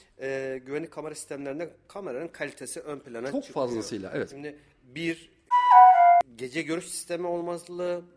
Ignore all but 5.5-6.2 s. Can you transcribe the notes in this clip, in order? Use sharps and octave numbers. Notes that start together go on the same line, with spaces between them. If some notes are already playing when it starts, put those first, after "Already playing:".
B5
F#5
F5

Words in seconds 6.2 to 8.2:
gece görüş sistemi olmalı,